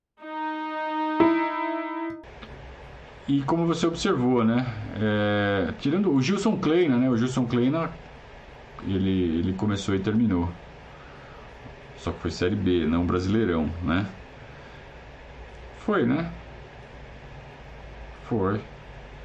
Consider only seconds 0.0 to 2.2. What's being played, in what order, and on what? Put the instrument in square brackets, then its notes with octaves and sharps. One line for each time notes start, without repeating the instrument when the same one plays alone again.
[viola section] D#4
[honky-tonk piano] E4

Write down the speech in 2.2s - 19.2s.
E como você observou, né? É... Tirando o Gilson Kleina, né? O Gilson Kleina, ele, ele começou e terminou. Só que foi Série B, não Brasileirão, né? Foi, né? Foi.